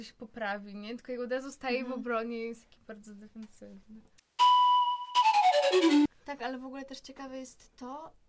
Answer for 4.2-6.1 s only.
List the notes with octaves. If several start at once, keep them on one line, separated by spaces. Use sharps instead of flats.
B5
B5
A5
G#5
F#5
D5
C#5
F#4
E4
D4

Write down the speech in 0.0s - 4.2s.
się poprawi, nie? Tylko jego od razu staje Mhm. w obronie i jest taki bardzo defensywny.